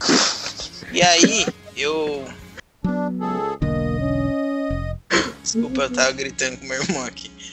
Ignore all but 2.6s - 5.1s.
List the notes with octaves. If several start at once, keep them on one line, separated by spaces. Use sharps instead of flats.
F#3 B3 D4
C#2 G#4 A4
E1 B1 D3 A#3 D#5
C#4
F1